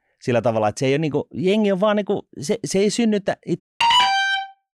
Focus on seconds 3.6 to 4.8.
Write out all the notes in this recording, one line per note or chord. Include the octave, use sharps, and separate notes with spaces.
A#5
B5
G5